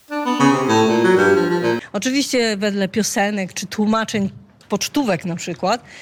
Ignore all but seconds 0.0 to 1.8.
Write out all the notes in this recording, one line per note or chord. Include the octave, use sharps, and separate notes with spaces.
D4
B3
C#3
C3
A2
A#2
F#3
G2
F3
F3
A#2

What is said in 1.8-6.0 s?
Oczywiście wedle piosenek czy tłumaczeń pocztówek na przykład,